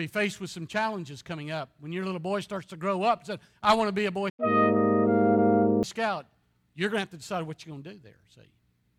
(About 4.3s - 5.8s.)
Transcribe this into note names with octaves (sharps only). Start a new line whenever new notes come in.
G#2 G3 A#3 D#5
D#5
F5
F5